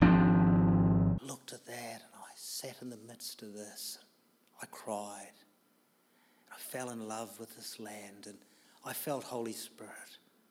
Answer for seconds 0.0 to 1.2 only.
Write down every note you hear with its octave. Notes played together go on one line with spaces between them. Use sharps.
G#1 F3 C4 D4